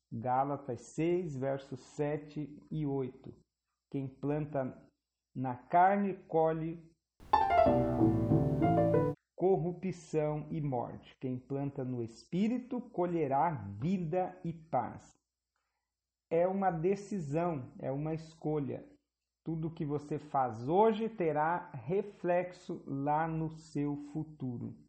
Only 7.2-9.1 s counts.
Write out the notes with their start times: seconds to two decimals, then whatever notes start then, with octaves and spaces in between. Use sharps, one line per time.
7.33 A5
7.41 G5
7.50 F5
7.57 E5
7.66 C2 B2 D5
7.98 B1 A2 E3
8.30 D2 C3 E3
8.61 A1 A2 E3 F5
8.77 D5
8.94 D3 B4